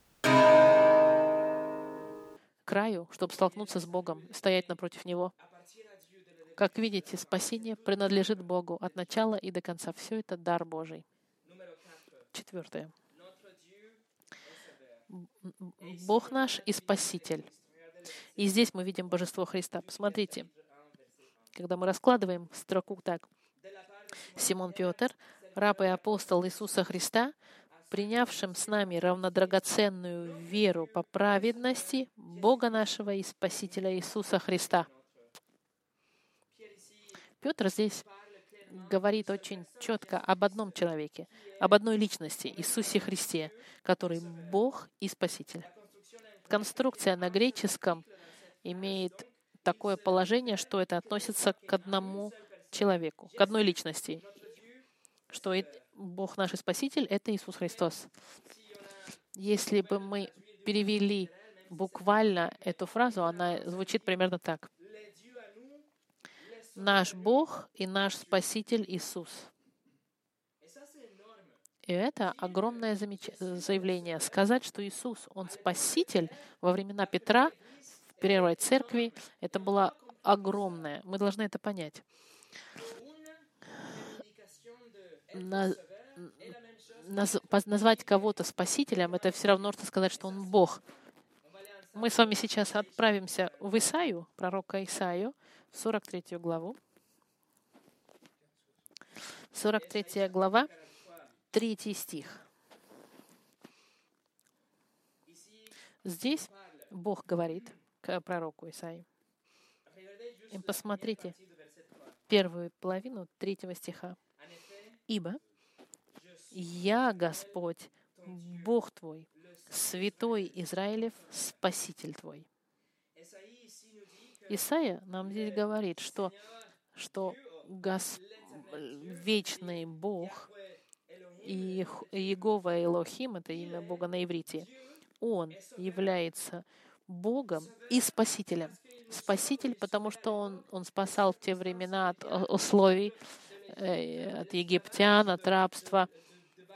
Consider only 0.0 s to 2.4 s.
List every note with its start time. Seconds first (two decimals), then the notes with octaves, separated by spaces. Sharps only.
0.24 C3 D#3 G#3 D#4 E4